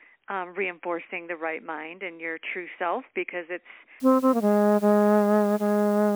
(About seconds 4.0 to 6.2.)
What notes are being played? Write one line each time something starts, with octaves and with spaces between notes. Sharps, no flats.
C4
C4
A#3
G#3
G#3
G#3